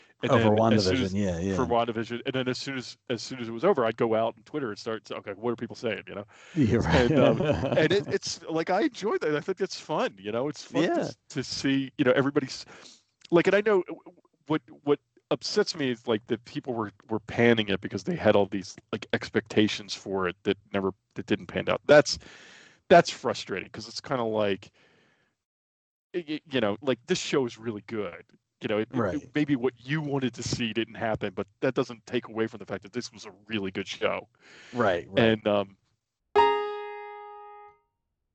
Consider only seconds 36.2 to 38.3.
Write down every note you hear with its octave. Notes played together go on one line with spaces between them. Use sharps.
G#4 A#5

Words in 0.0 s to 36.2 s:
And Oh, for then soon WandaVision, as- yeah, yeah. For WandaVision, and then as soon as as soon as it was over, I'd go out on Twitter and start. Okay, what are people saying? You know, Yeah, right. and um, and it, it's like I enjoy that. I think it's fun. You know, it's fun Yeah. to, to see. You know, everybody's like, and I know what what upsets me is like that people were were panning it because they had all these like expectations for it that never that didn't pan out. That's that's frustrating because it's kind of like you know, like this show is really good. You know, it, it- maybe what you wanted to see didn't happen, but that doesn't take away from the fact that this was a really good show right, right. and um